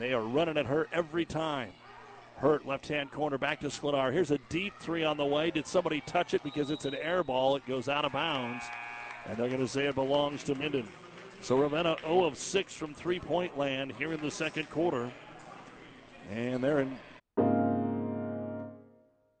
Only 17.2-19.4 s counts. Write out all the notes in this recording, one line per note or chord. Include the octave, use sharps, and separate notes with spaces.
G#2 C#3 A#3 C4 F4 G#4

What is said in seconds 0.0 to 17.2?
They are running at her every time. Hurt left hand corner back to Sklenar. Here's a deep three on the way. Did somebody touch it because it's an air ball? It goes out of bounds. And they're going to say it belongs to Minden. So Ravenna 0 of 6 from three point land here in the second quarter. And they're in